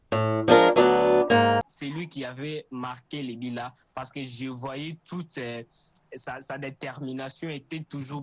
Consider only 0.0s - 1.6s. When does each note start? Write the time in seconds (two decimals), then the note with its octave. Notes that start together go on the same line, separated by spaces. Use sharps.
0.12 A2
0.48 F3 G#3 D4 A#4
0.76 D2 F#3 B3 D5
1.30 G#2 A#3